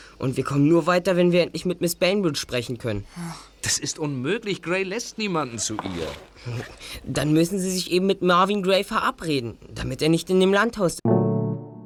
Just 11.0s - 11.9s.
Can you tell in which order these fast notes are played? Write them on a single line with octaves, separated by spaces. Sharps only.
A#2 A3 F#3 D3